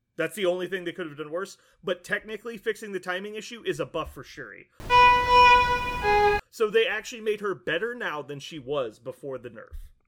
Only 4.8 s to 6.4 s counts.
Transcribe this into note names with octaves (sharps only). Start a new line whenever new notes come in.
B4
B4
G#4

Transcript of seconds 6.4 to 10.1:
So they actually made her better now than she was before the nerf.